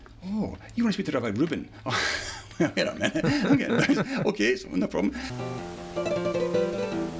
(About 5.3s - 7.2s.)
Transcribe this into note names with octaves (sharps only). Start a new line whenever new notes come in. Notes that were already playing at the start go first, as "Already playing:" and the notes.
Already playing: B2
F2 G4
F2
F2
F3 D5
E5
D5
F3
D5
F3 C5
B4
G3 B4
G3
B4
A4
E2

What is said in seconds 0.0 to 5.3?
Oh, you want to speak to Rabbi Rubin? Oh, wait a minute. okay, okay, so no problem.